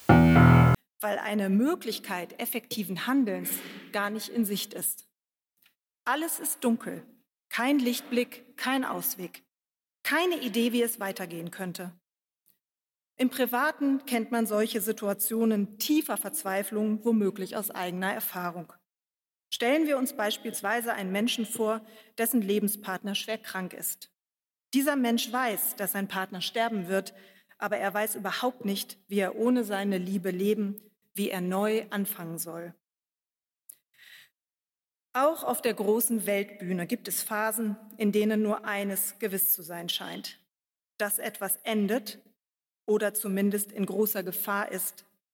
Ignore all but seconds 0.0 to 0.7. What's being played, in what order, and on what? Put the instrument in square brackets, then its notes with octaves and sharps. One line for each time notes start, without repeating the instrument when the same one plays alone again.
[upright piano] E2
E1